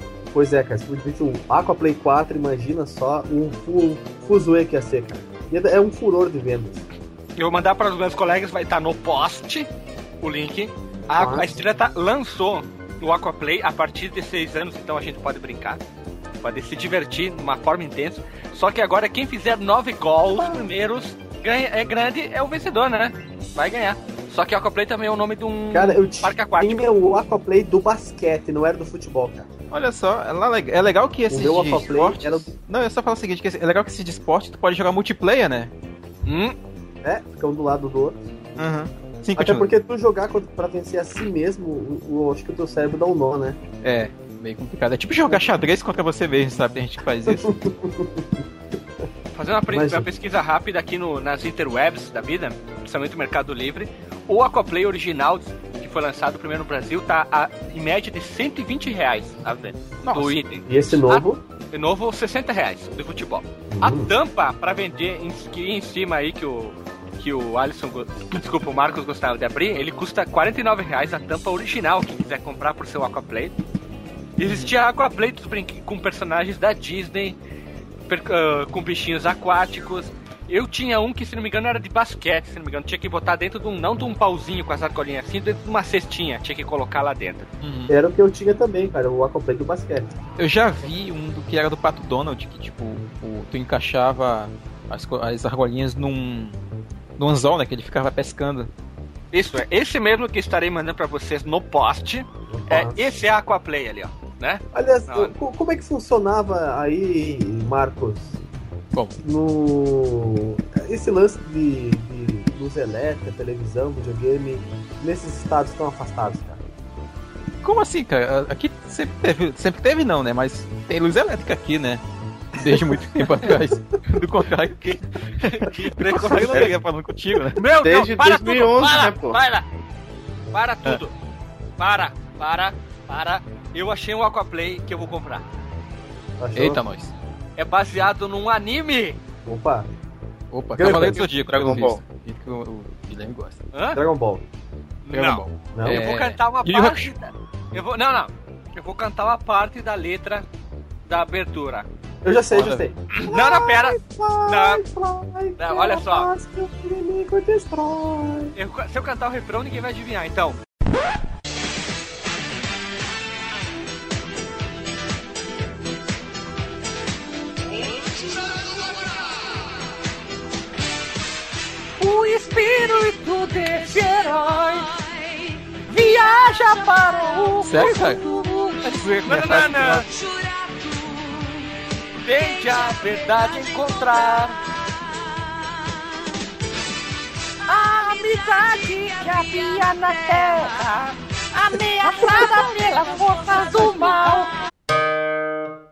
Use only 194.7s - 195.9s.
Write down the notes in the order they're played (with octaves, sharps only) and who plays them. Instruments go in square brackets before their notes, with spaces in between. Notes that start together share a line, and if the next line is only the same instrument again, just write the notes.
[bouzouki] D#3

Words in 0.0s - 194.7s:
Pois é, cara. Se disse um Aquaplay 4, imagina só um fu fuzuê que ia ser, cara. É um furor de vendas. Eu vou mandar para os meus colegas, vai estar no post o link. A, a Estrela tá, lançou o Aquaplay a partir de 6 anos, então a gente pode brincar. Pode se divertir de uma forma intensa. Só que agora quem fizer 9 gols primeiros ganha, é grande, é o vencedor, né? Vai ganhar. Só que Aquaplay também é o nome de um Cara, eu tinha parque aquático. o Aquaplay do basquete, não era do futebol, cara. Olha só, é, é legal que esses meu de Aquaplay esportes... era- Não, eu só falo o seguinte, que é legal que esse de esporte tu pode jogar multiplayer, né? Hum, né? Fica um do lado do outro. Uhum. Sim, Até continua. porque tu jogar contra- pra vencer a si mesmo, o, o- acho que o teu cérebro dá um nó, né? É, meio complicado. É tipo jogar xadrez contra você mesmo, sabe? Tem gente que faz isso. Fazendo uma, uma pesquisa rápida aqui no, nas interwebs da vida, principalmente no Mercado Livre, o Aquaplay original, que foi lançado primeiro no Brasil, tá a, em média de 120 reais a venda Nossa. do item. E esse novo. De novo, 60 reais do futebol. A Hum. tampa para vender em, que em cima aí que o que o Alisson, desculpa, o Marcos gostava de abrir, ele custa 49 reais a tampa original, quem quiser comprar por seu Aquaplay. Existia Aquaplay com personagens da Disney, per- ah, com bichinhos aquáticos. Eu tinha um que, se não me engano, era de basquete, se não me engano. Tinha que botar dentro de um, não de um pauzinho com as argolinhas assim, dentro de uma cestinha. Tinha que colocar lá dentro. Uhum. Era o que eu tinha também, cara, o Aquaplay do basquete. Eu já vi um do que era do Pato Donald, que tipo, o- tu encaixava as, as argolinhas num, num anzol, né? Que ele ficava pescando. Isso, é esse mesmo que estarei mandando pra vocês no post. É, esse é a Aquaplay ali, ó. Né? Aliás, Não. co- como é que funcionava aí, Marcos? Bom. No. Esse lance de, de luz elétrica, televisão, videogame, nesses estados tão afastados, cara. Como assim, cara? Aqui sempre teve, sempre teve não, né? Mas tem luz elétrica aqui, né? Desde muito tempo atrás. Do contrário, que, eu não estaria falando contigo, né? Meu Desde Deus, para 2011, tudo, para, né, pô? para, para tudo, para, para, para. Eu achei um Aquaplay que eu vou comprar. Achou? Eita, nós. É baseado num anime. Opa, Opa, Cavaleiro do. Zodíaco, Dragon Dragon Ball. Que o, Guilherme gosta. Hã? Dragon Ball. Dragon Não. Ball. Não? É. Eu vou cantar uma parte. Eu vou, não, não. Eu vou cantar uma parte da letra da abertura. Eu já sei, já sei. Não, não, pera. Não. Fly, Não, olha só. Eu- se eu cantar o refrão, ninguém vai adivinhar. Então. O espírito desse herói viaja para o Sério, minha Não, não, não. Tente a verdade encontrar. A amizade que havia na terra, ameaçada pelas forças do mal.